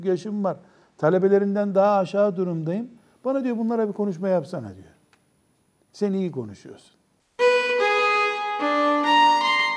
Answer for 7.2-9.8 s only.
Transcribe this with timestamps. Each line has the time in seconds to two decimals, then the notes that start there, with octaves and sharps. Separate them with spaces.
7.39 B4
7.81 G#4
8.60 D4
9.05 A#5
9.43 C6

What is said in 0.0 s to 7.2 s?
yaşım var. Talebelerinden daha aşağı durumdayım. Bana diyor bunlara bir konuşma yapsana diyor. Sen iyi konuşuyorsun.